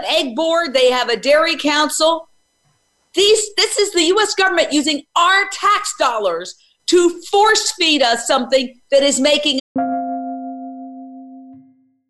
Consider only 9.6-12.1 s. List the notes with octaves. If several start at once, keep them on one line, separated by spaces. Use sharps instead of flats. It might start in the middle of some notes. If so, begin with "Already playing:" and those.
C4 F5